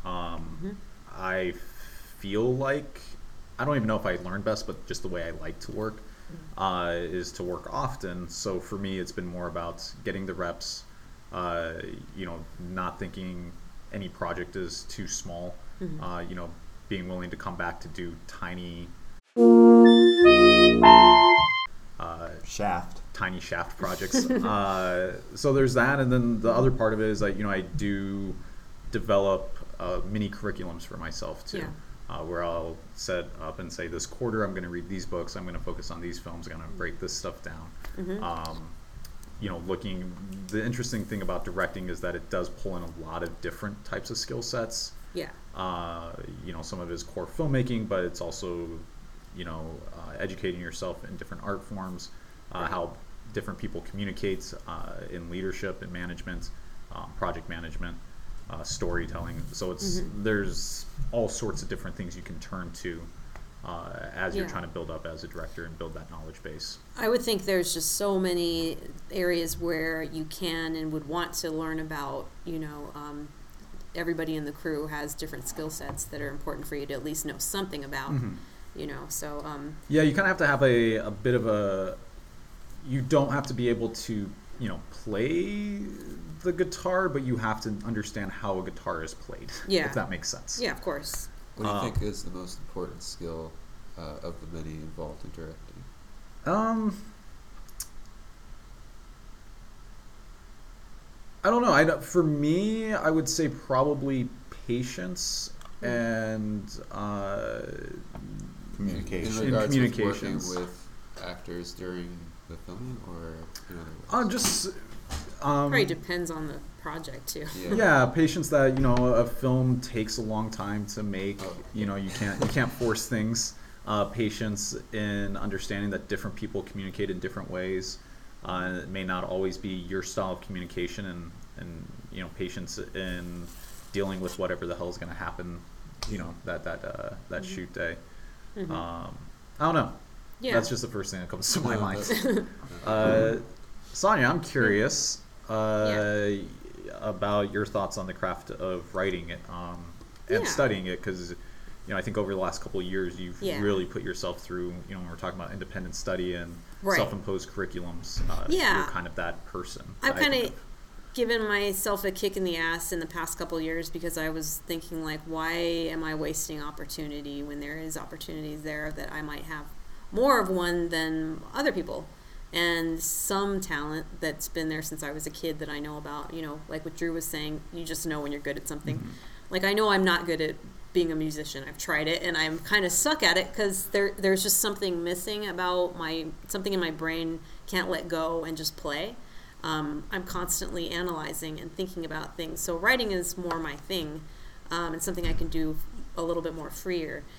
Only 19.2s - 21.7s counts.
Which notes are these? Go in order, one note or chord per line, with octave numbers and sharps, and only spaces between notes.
A#3 F4
A6
A#1 D#5
E5 A5 A#5 C6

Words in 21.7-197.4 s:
uh, Shaft. tiny shaft projects. uh, so there's that, and then the other part of it is that you know I do develop uh, mini curriculums for myself too, Yeah. uh, where I'll set up and say this quarter I'm going to read these books, I'm going to focus on these films, I'm going to break this stuff down. Um, you know, looking. The interesting thing about directing is that it does pull in a lot of different types of skill sets Yeah. uh, you know, some of it is core filmmaking, but it's also, you know, uh, educating yourself in different art forms, uh, how different people communicate uh, in leadership and management, um, project management, uh, storytelling. So it's there's all sorts of different things you can turn to uh, as you're Yeah. trying to build up as a director and build that knowledge base. I would think there's just so many areas where you can and would want to learn about, you know, um, everybody in the crew has different skill sets that are important for you to at least know something about, you know. So, um, Yeah, you kind of have to have a, a bit of a. You don't have to be able to, you know, play the guitar, but you have to understand how a guitar is played. Yeah. If that makes sense. yeah, of course. What do you Um, think is the most important skill uh, of the many involved in directing? Um. I don't know. I don't- for me, I would say probably patience and uh, Communication. In In regards with working with actors during the filming, or in other ways? uh, just um, Probably depends on the project too. yeah. yeah patience that you know a film takes a long time to make Oh. you know you can't you can't force things uh, patience in understanding that different people communicate in different ways uh, it may not always be your style of communication and and you know patience in dealing with whatever the hell is going to happen you know that that uh, that shoot day um, I don't know Mm-hmm. Yeah. that's just the first thing that comes to my mind that's- uh, Sonia, I'm curious uh, about your thoughts on the craft of writing it um, and Yeah. studying it, because you know I think over the last couple of years you've Yeah. really put yourself through. You know, when we're talking about independent study and Right. self-imposed curriculums, uh, Yeah. you're kind of that person. I've kind of given myself a kick in the ass in the past couple of years because I was thinking like, why am I wasting opportunity when there is opportunities there that I might have more of one than other people, and some talent that's been there since I was a kid that I know about. You know, like what Drew was saying, you just know when you're good at something. Like I know I'm not good at being a musician. I've tried it and I'm kind of suck at it because there there's just something missing about my something in my brain can't let go and just play. Um, I'm constantly analyzing and thinking about things. So writing is more my thing. Um, and something I can do a little bit more freer.